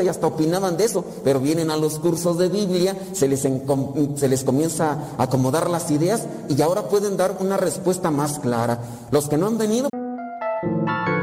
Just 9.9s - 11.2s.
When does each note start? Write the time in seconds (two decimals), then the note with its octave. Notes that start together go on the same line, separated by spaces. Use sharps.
9.93 B3
10.18 F5
10.41 E5 A5
10.63 A2 D#3 F3
10.87 A5 B5 C#6 E6 F6 A6
11.06 D3 F3 B4 C#6 G#6 C#7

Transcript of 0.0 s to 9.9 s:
y hasta opinaban de eso, pero vienen a los cursos de Biblia, se les, se les comienza a acomodar las ideas y ahora pueden dar una respuesta más clara. Los que no han venido,